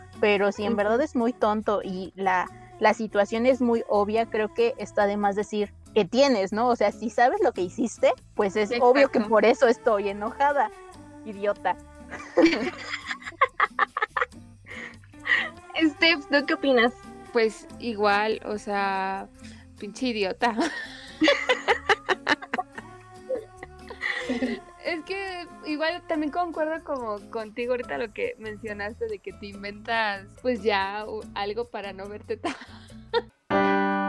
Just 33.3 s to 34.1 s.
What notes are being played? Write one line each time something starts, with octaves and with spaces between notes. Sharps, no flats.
G3 D4 G4